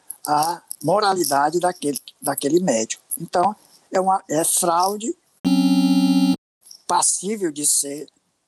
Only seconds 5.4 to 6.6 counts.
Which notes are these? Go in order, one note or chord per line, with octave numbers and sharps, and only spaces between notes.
F#3 C4 C#4